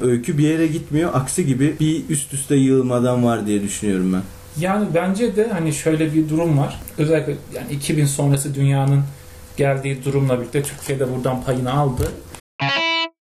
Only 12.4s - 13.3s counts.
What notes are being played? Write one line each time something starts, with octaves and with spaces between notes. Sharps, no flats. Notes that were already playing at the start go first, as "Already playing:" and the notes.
C#3
C#4
E4